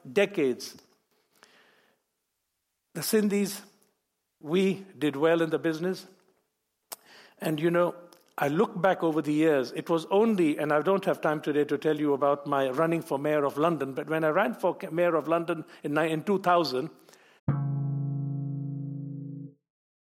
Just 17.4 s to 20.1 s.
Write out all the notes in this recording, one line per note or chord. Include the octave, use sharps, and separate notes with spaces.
C#3 E3 A3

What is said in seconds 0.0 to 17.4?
decades. The Sindhis, we did well in the business. And you know, I look back over the years, it was only, and I don't have time today to tell you about my running for mayor of London, but when I ran for mayor of London in, in 2000,